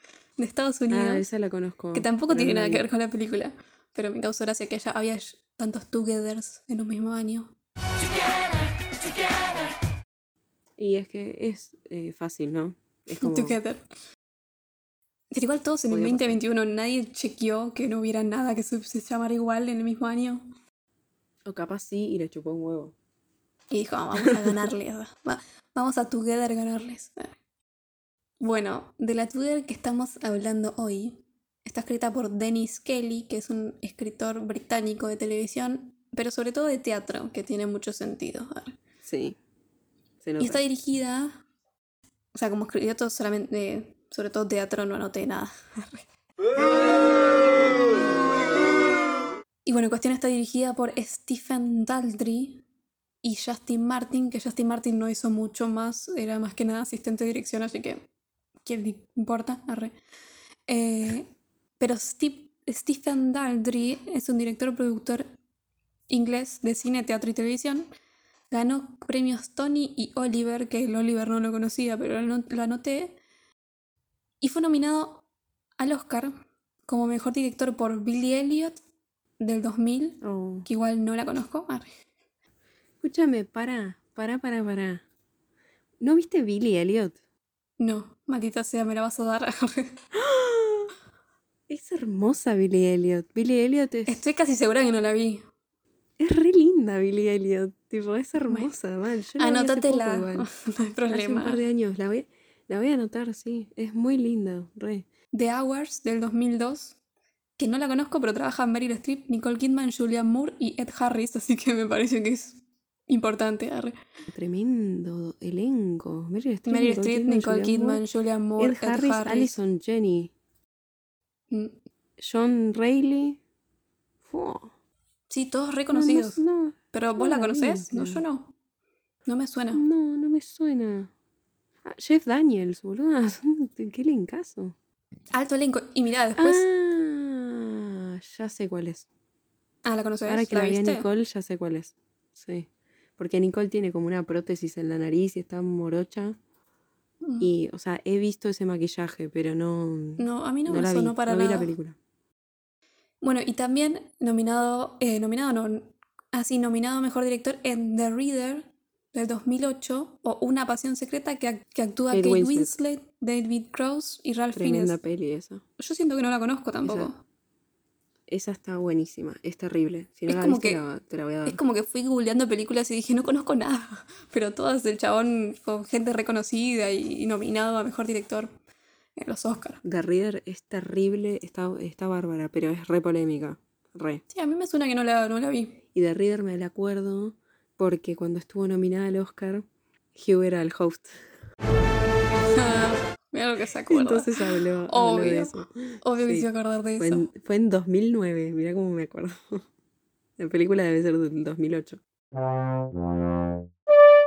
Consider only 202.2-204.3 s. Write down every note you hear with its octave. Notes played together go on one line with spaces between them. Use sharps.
C3
F2
D5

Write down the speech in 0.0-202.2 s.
de Estados Unidos, ah, esa la conozco. que tampoco tiene nada vi. que ver con la película, pero me causó gracia que haya, había tantos Togethers en un mismo año. Y es que es eh, fácil, ¿no? Es como... Together. Pero igual todos en el Podía pasar. 2021 nadie chequeó que no hubiera nada que se, llamara igual en el mismo año. O capaz sí y le chupó un huevo. Y dijo, vamos a ganarles. va- vamos a Together ganarles. Bueno, de la Together que estamos hablando hoy, está escrita por Dennis Kelly, que es un escritor británico de televisión, pero sobre todo de teatro, que tiene mucho sentido. Sí. Se Y está dirigida, o sea, como escribió todo solamente, sobre todo teatro, no anoté nada. Y bueno, cuestión está dirigida por Stephen Daldry y Justin Martin, que Justin Martin no hizo mucho más, era más que nada asistente de dirección, así que ¿quién le importa? Arre. Eh, pero Steve- Stephen Daldry es un director productor inglés de cine, teatro y televisión. Ganó premios Tony y Oliver, que el Oliver no lo conocía, pero lo, anoté. Y fue nominado al Oscar como mejor director por Billy Elliot del 2000, Oh. que igual no la conozco. Arre. Escúchame, para, para, para, para. ¿No viste Billy Elliot? No, maldita sea, me la vas a dar. Es hermosa Billy Elliot. Billy Elliot es, Estoy casi segura que no la vi. es re linda Billy Elliot. Tipo, es hermosa, mal. Yo la vi hace poco Anótatela. No hay Hace un problema. par de años. La voy, la voy a anotar, sí. Es muy linda, re. The Hours del 2002, que no la conozco, pero trabajan Meryl Streep, Nicole Kidman, Julianne Moore y Ed Harris, así que me parece que es importante. arre. Tremendo elenco. Meryl Streep, Meryl Streep, Nicole Kidman, Julianne Moore, Ed Harris, Allison Jenny, Mm, John. Fu. Sí, todos No, reconocidos. No, no, ¿Pero vos la conocés? No, yo no. No me suena. no, no me suena. Ah, Jeff Daniels, boludo. Qué linkazo. Alto elenco. Y mirá, después. Ah, ya sé cuál es. Ah, la conoces. Ahora que ¿La vi a? Nicole, ya sé cuál es. Sí. Porque Nicole tiene como una prótesis en la nariz y está morocha. Mm. Y, o sea, he visto ese maquillaje, pero no. No, a mí no, me la sonó vi. para no nada. vi la película. Bueno, y también nominado, eh, nominado no, así nominado a Mejor Director en The Reader del 2008 o Una Pasión Secreta que, que actúa Kate Winslet. Winslet. David Krause y Ralph Tremenda Fiennes. peli esa. Yo siento que no la conozco tampoco. Esa está buenísima. Es terrible. Si no Es la como viste, que- la- te la voy a dar. Es como que fui googleando películas y dije, no conozco nada. Pero todas del chabón con gente reconocida y, y nominado a Mejor Director en los Oscars. The Reader es terrible, está, está bárbara, pero es re polémica. Re. Sí, a mí me suena que no la, no la vi. Y The Reader me la acuerdo porque cuando estuvo nominada al Oscar, Hugh era el host. Claro que se acuerda. Entonces habló, habló de Obvio. eso. Obvio que sí. se iba a acordar de Fue eso. en, fue en 2009, mirá cómo me acuerdo. La película debe ser del 2008.